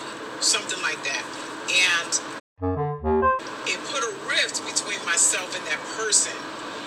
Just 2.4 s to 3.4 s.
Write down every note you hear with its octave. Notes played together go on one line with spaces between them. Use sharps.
F#2
D3
D#2
C5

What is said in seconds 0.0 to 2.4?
something like that. And